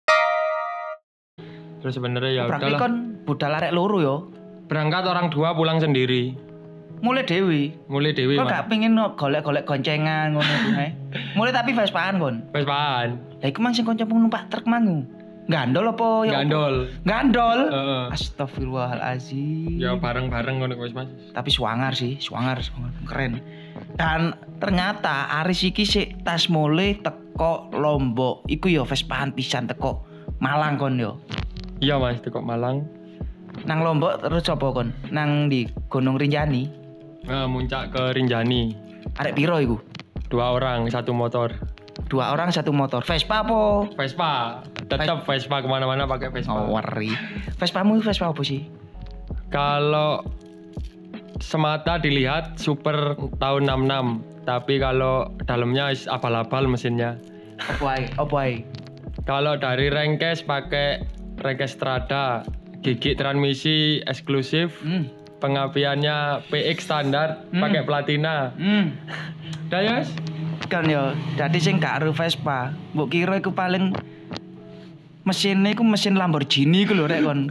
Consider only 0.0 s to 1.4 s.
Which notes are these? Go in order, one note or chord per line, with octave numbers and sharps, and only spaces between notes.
D#5 F5 A#5 D6 B6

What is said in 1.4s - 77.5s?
terus sebenarnya ya Berarti udahlah kon budal arek loro yo. berangkat orang dua pulang sendiri Mulai dewi. mulai dewi Kok gak pengen no- golek-golek goncengan ngono kuwi. Mulai tapi Vespaan kon. Vespaan Lah iku mang sing kanca numpak truk mangu. Gandol apa ya? apa? gandol Gandol. Heeh. Astagfirullahalazim. ya bareng-bareng ngono mas Tapi swanger sih, swanger, swanger. keren. Dan ternyata Aris iki sik tas mulai teko Lombok. Iku yo Vespaan pisan teko Malang kon yo. iya mas itu kok Malang Nang Lombok terus coba kon? Nang di Gunung Rinjani. Eh, muncak ke Rinjani Arek piro iku? dua orang satu motor Dua orang satu motor. Vespa apa? Vespa tetap Vespa ke mana-mana pakai Vespa Oh, worry. Vespamu Vespa apa sih? kalau semata dilihat super tahun 66 tapi kalau dalamnya abal-abal mesinnya? Apa ae? kalau dari Renkes pakai Renkes Strada gigi transmisi eksklusif Hmm. pengapiannya PX standar Hmm. pakai platina Hmm. Dayas Kan yo, dadi sing gak Vespa. Mbok kira iku paling mesinnya iku mesin Lamborghini iku lho rek kon.